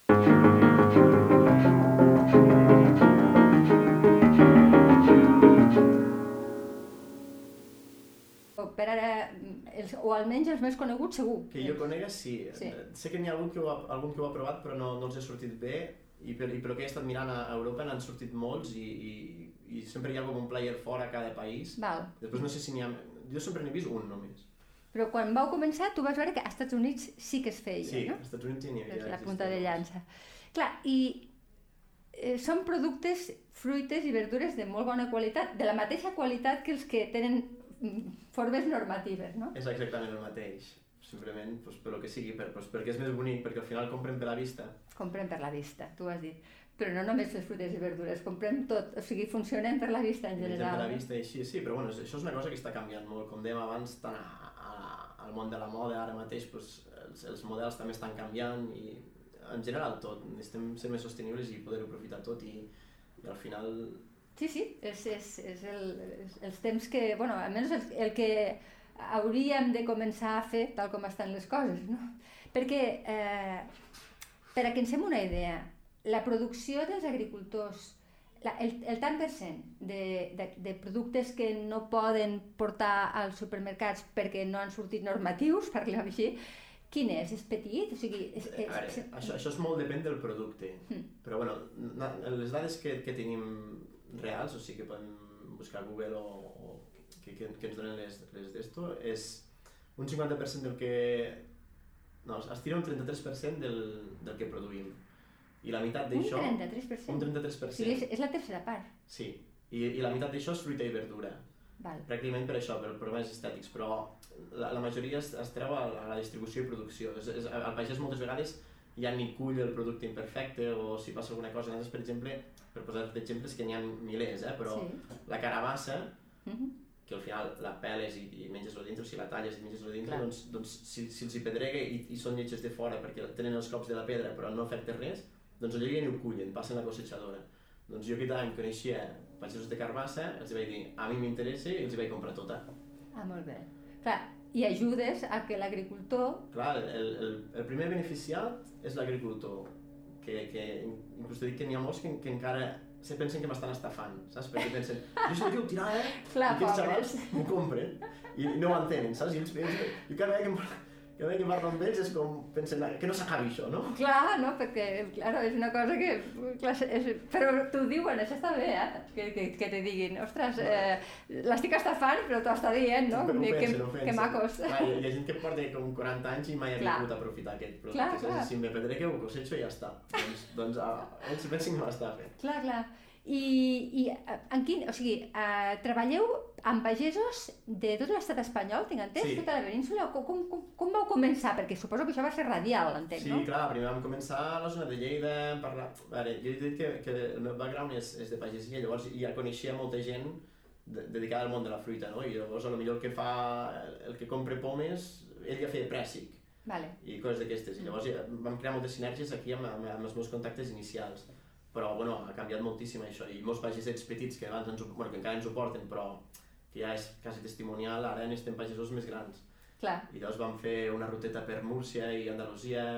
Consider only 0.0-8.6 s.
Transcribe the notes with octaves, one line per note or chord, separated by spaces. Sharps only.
G#2
D#3 A#3
G#2
D#3 A#3
G#2
D#3 G3 C4
G#2
D#3 G3 C4
C2
C3 F3
C2
C3 F3
C2
C3 D#3 G#3 C4
C2
C3 D#3 G#3 C4
G2
F3 A#3 D#4
G2
F3 A#3 D#4
D#3
G#3 D#4
D#3
G#3 D#4
D#2
D#3 G3 A#3 C#4
D#2
D#3 G3 A#3 C#4
F2
C#3 G#3 D#4 A#4
F2
C#3 G#3 D#4 A#4
A#2
G#3 C#4